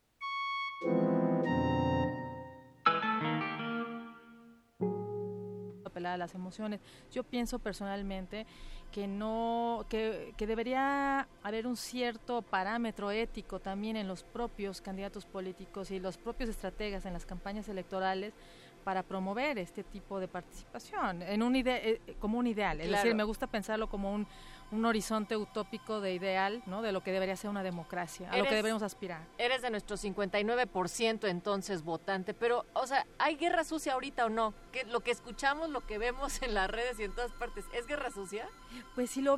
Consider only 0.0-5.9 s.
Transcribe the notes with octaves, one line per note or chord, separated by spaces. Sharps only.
C#6
E3 F3 G#3 B3 C4
F2 B2 D3 C4 A#5
E3 G#3 B4 G#5 E6
A3 A5
D#3 A#3
G4
A#3
A2 F#3 G#4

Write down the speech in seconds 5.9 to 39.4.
apelar a las emociones. Yo pienso personalmente que no, que, que debería haber un cierto parámetro ético también en los propios candidatos políticos y los propios estrategas en las campañas electorales para promover este tipo de participación en un ide eh, como un ideal. Es decir, me gusta pensarlo como un, un horizonte utópico de ideal, ¿no? De lo que debería ser una democracia, a lo que deberíamos aspirar. Eres de nuestro 59% entonces votante, pero, o sea, ¿hay guerra sucia ahorita o no? ¿Qué, lo que escuchamos, lo que vemos en las redes y en todas partes, ¿es guerra sucia? Pues si, lo